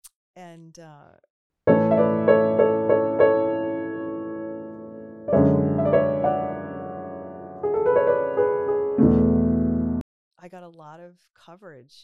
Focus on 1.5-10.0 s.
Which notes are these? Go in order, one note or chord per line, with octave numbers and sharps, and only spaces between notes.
A2 E3 A3 A4 C#5
E5
B4 D5
A4 C#5
A4 C#5
A4 C#5
A4 C#5
D5
F#2 D3 G#3 C#5 E5
E5
D5
C#5 E5
D5 F#5
G#4
A4
B4
C#5
B4 D5
G#4 B4
G#4
E2 B2 A3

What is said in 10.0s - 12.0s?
I got a lot of coverage.